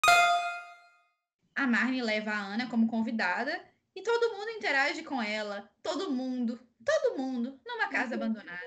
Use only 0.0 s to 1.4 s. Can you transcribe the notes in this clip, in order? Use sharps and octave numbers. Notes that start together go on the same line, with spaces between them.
F5 D#6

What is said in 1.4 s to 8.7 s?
a Marnie leva a Ana como convidada e todo mundo interage com ela. Todo mundo, todo mundo, numa casa abandonada.